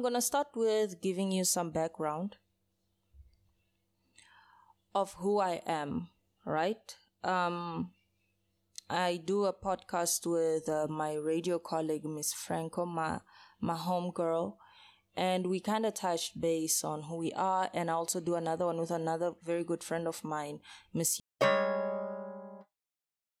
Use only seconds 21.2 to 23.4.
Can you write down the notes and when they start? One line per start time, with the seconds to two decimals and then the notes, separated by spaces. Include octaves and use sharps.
21.41 G3 G#3 C#5 D#5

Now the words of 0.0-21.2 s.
going to start with giving you some background of who I am, right? Um, I do a podcast with uh, my radio colleague, Miss Franco, my, my home girl, and we kind of touched base on who we are. And I also do another one with another very good friend of mine, Miss